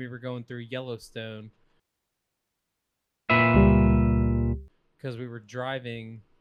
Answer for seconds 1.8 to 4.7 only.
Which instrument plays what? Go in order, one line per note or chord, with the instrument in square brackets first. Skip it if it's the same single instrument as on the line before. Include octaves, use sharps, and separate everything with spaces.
[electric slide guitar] A#2 B4 E5
[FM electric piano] C#2 G3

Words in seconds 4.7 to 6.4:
because we were driving